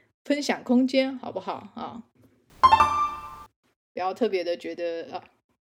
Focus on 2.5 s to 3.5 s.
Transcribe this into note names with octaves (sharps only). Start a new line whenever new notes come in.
C6
A5
D6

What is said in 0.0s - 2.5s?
分享空间，好不好啊？